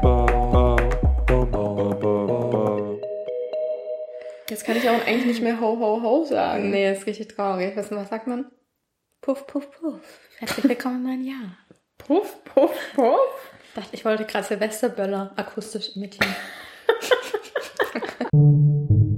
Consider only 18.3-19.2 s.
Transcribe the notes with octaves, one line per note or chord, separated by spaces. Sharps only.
D3
G#2